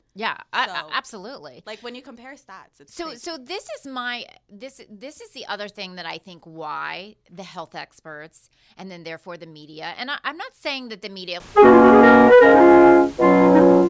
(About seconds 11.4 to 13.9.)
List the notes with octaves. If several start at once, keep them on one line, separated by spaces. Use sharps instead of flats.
G#4
B2 A#3 C#4 F#4
F4
F#4
G#4
A#4
B4
F3 G#3 C#4 A#4
D#4
F4
B2 F#3 C#4 F4
D#4
F4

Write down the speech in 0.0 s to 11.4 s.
Yeah, I, So- I- absolutely. Like when you compare stats, it's So crazy. so this is my this this is the other thing that I think why the health experts and then therefore the media and I, I'm not saying that the media